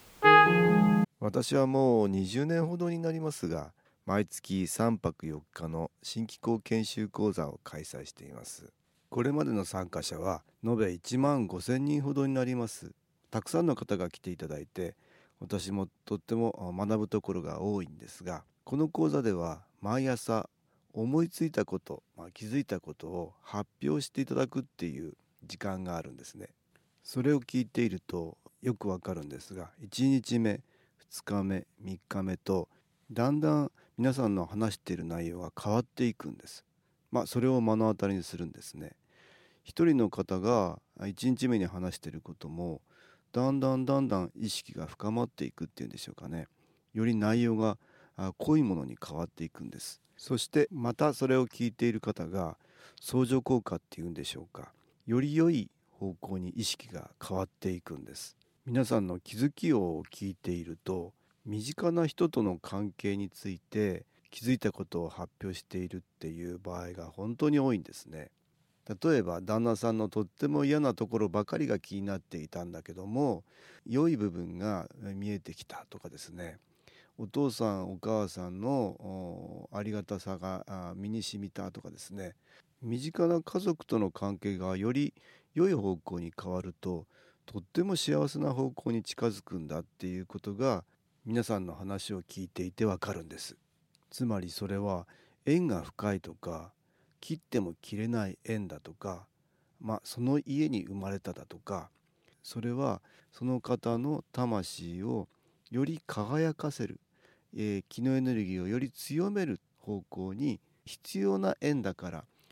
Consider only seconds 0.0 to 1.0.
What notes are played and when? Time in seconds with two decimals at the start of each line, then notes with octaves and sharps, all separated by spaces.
0.24 D#3 G#4
0.46 F3
0.68 G#3